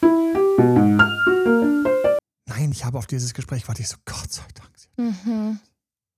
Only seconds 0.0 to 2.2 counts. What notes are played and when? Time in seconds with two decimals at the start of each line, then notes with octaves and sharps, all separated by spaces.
0.03 E4
0.35 G4
0.58 B2
0.76 G#2
0.99 F6
1.27 F#4
1.46 A#3
1.62 D4
1.85 C5
2.04 D5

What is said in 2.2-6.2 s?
Nein, ich habe auf dieses Gespräch warte ich so, Gott sei Dank. Mhm.